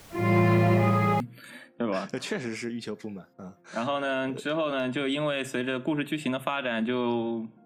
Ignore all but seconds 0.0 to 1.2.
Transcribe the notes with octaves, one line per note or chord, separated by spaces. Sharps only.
A2 E3 G3 F4
G#4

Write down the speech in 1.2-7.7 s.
对吧？这确实是欲求不满啊。然后呢，之后呢，就因为随着故事剧情的发展，就